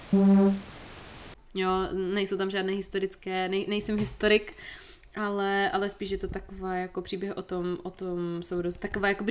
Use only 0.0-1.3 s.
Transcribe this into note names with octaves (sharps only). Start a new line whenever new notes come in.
G3